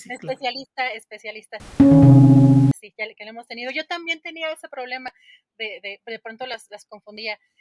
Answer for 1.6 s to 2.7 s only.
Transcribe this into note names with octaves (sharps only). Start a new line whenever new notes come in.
C#4
D#3
C3